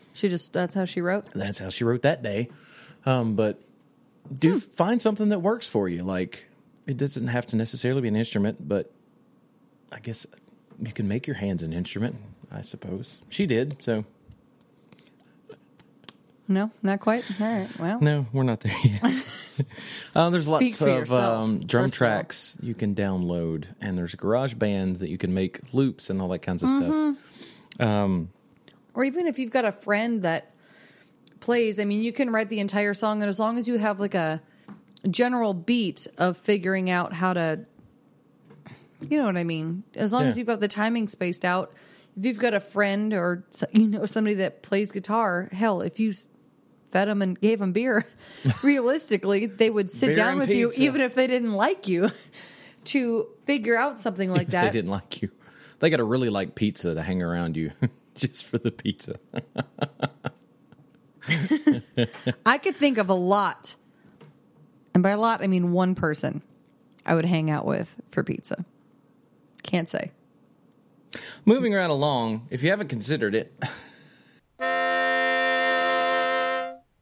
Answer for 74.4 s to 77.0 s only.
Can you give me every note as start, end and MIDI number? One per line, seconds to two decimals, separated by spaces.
74.62 76.75 60
74.62 76.75 77